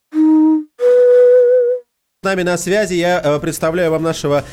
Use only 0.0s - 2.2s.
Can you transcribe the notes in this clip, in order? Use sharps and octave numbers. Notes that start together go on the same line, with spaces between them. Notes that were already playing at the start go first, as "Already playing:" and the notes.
D#4
B4